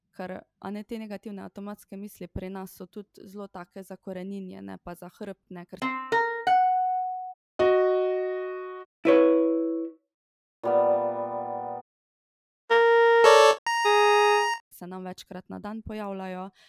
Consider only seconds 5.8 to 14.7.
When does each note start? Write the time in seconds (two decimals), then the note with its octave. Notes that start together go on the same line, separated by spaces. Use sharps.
5.82 C4
6.12 A#4
6.47 F#5
7.59 F#4 D#5
9.05 E4 B4 C#5
10.63 A#2 G3 B3
12.71 A#4
13.24 A4 C#5 D5
13.66 A#5
13.85 G#4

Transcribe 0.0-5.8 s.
Ker ne, te negativne avtomatske misli pri nas so tudi zelo take zakoreninjene, pa zahrbtne, ker